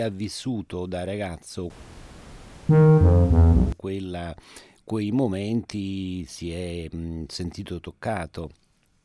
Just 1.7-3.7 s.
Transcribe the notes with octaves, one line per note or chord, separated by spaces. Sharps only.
D#3
F2
E2
B1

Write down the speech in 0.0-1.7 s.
ha vissuto da ragazzo